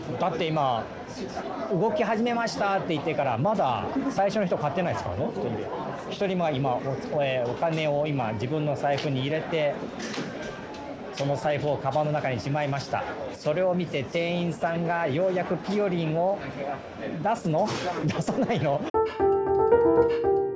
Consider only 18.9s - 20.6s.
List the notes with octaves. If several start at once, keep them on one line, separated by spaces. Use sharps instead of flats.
A4
G4
G4
A4
A#4
E4
A#4
G4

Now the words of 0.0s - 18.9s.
だって今動き始めましたって言ってからまだ最初の人買ってないですからね。一人も今おえーお金を今自分の財布に入れてその財布をカバンの中にしまいました。それを見て店員さんがようやくピオリンを出すの？出さないの？